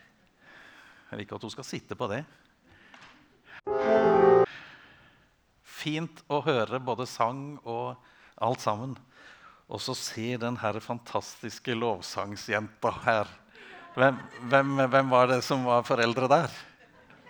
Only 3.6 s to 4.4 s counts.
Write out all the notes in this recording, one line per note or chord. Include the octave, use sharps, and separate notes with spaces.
C3 G#4
A3
A4
F3 G#4
G4
A#2 F#4